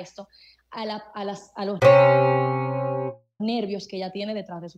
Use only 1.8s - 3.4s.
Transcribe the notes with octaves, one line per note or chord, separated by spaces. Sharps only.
C3 C#4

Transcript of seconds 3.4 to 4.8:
nervios que ella tiene detrás de su